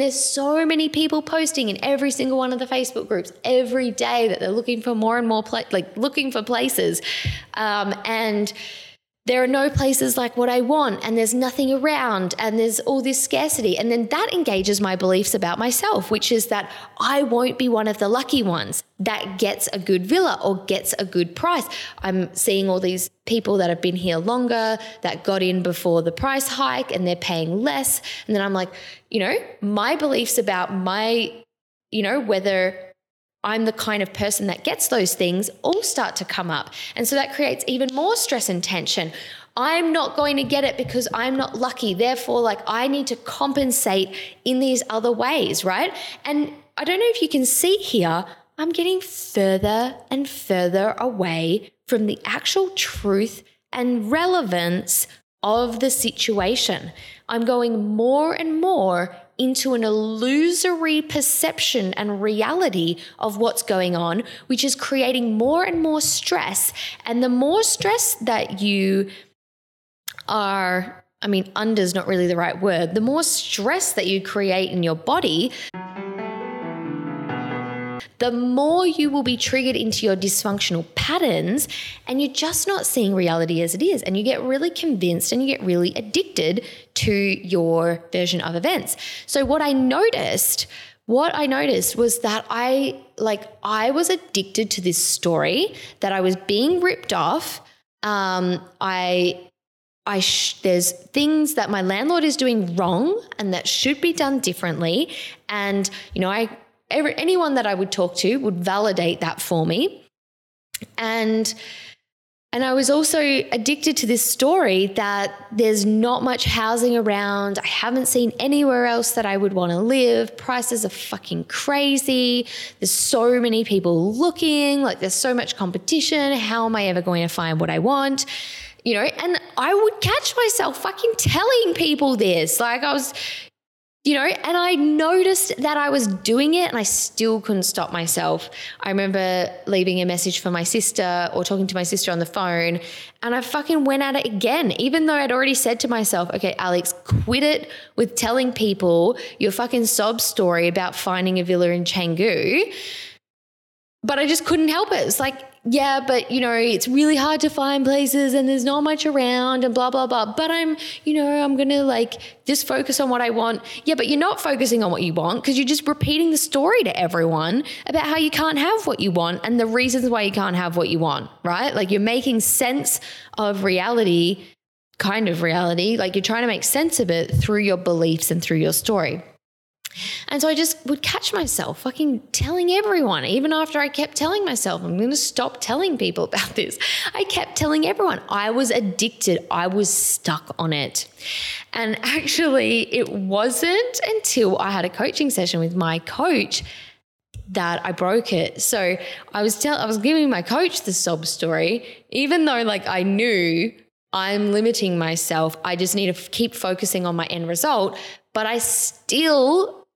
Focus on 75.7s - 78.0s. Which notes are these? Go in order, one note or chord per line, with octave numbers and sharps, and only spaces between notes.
F#3
G3
A3
B3
E3
D3
C#3
B2
B2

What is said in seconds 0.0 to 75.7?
there's so many people posting in every single one of the Facebook groups every day that they're looking for more and more, pla- like looking for places. Um, and, there are no places like what I want, and there's nothing around, and there's all this scarcity. And then that engages my beliefs about myself, which is that I won't be one of the lucky ones that gets a good villa or gets a good price. I'm seeing all these people that have been here longer that got in before the price hike and they're paying less. And then I'm like, you know, my beliefs about my, you know, whether I'm the kind of person that gets those things all start to come up. And so that creates even more stress and tension. I'm not going to get it because I'm not lucky. Therefore, like I need to compensate in these other ways, right? And I don't know if you can see here, I'm getting further and further away from the actual truth and relevance of the situation. I'm going more and more into an illusory perception and reality of what's going on, which is creating more and more stress. And the more stress that you are I mean, under is not really the right word. The more stress that you create in your body,